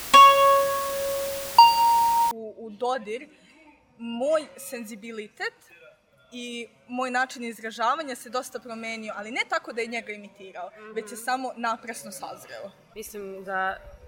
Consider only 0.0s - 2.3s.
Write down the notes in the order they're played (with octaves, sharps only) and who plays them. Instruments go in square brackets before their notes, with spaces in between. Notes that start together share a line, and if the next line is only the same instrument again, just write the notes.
[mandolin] C#5
[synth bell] A#5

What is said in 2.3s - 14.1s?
u, dodir, moj senzibilitet i moj način izražavanja se dosta promenio, ali ne tako da je njega imitirao, već je samo naprasno sazreo. Mislim da